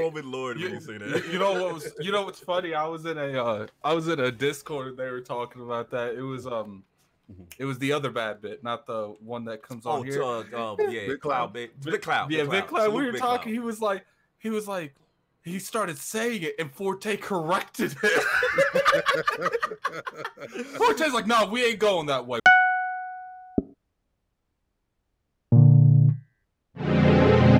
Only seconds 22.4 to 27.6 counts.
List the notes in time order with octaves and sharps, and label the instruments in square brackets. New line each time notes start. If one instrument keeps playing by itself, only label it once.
[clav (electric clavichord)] F#5
[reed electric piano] A#2 D3
[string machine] F2 B2 D3 G#3 C4